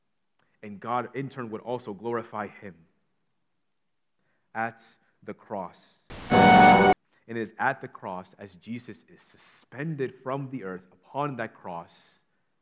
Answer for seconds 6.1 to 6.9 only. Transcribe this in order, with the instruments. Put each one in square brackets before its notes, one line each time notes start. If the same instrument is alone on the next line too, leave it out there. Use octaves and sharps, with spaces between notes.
[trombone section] G2 [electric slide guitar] A#2 F#3 G#3 [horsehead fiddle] F#5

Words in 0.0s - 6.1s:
and God in turn would also glorify him at the cross.